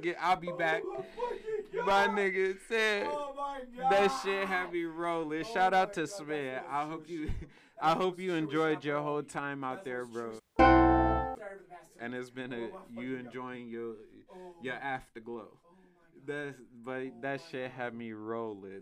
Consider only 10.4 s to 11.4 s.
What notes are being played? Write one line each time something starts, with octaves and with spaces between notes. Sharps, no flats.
B1 C4 E4 A4 C5 F#5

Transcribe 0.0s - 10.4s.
get, I'll be back. Oh my My nigga said Oh my god. that shit had me rolling. Oh Shout out to that's I hope you. I hope you enjoyed your whole time out there, bro. true